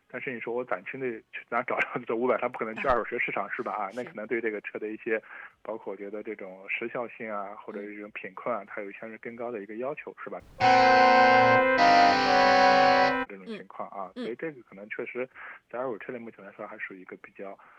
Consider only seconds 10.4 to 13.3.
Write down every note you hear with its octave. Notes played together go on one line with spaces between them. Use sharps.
A#2 C4 B4 C5 F#5
D3 G3 D#4 F5
C#5 F#5